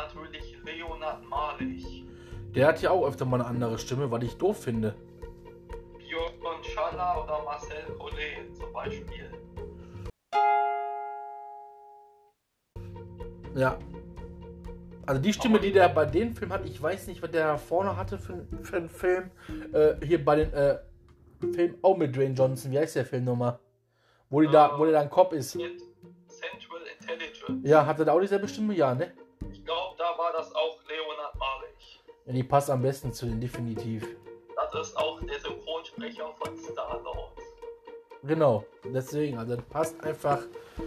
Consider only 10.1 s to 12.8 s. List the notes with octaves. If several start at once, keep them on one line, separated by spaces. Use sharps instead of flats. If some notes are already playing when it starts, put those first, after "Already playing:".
G#4 F5